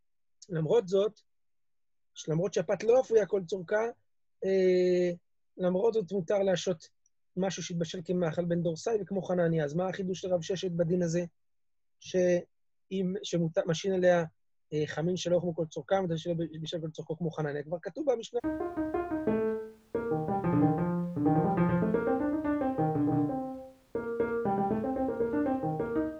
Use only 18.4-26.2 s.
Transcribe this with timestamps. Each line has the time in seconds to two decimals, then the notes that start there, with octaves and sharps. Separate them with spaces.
18.44 D#4
18.60 F4
18.77 D#4
18.94 F4
19.11 D#4
19.27 A3
19.95 A#3
20.11 D#3
20.28 G3
20.44 F3
20.53 D3
20.61 D#3
20.78 F3
21.16 D3
21.26 D#3
21.35 F3
21.44 G3
21.57 F3
21.69 F3
21.82 A3
21.94 A#3
22.07 C4
22.20 D4
22.33 D#4
22.44 D4
22.61 C4
22.78 D#3
22.95 D3
23.07 D#3
23.12 D3
23.29 C4
23.95 A#3
24.20 A#3
24.45 G3
24.58 G3
24.71 A3
24.84 C4
24.96 C4
25.08 A#3
25.20 A#3
25.33 D4
25.46 C4
25.63 D#3
25.80 A#3
25.95 D#4